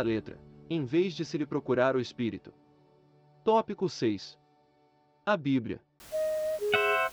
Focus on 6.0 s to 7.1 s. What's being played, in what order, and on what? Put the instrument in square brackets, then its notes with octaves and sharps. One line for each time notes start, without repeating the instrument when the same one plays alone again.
[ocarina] D#5
G#4
[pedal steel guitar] C5 E5 F#5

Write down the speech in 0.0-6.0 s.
letra, em vez de se lhe procurar o espírito. Tópico 6. A Bíblia,